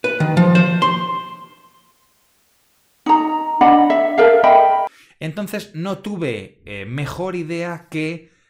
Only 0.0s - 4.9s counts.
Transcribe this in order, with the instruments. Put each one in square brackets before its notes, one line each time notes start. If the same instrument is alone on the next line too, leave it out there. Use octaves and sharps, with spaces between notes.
[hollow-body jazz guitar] B4
D#3
F3
C5
C6
[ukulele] D#4 A#5
D4 D#5 F#5 B5
E5
A4 A#4 E5 F5
D#5 E5 G5 B5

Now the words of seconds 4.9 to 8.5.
Entonces no tuve eh, mejor idea que